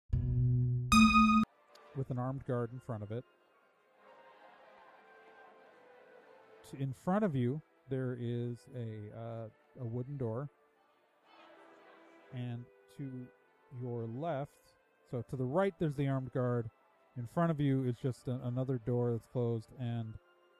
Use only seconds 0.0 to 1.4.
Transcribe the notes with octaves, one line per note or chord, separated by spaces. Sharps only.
B2
A3 D#6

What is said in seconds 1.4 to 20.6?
with an armed guard in front of it. In front of you, there is a uh, a wooden door, and to your left, so to the right, there's the armed guard. In front of you is just a, another door that's closed, and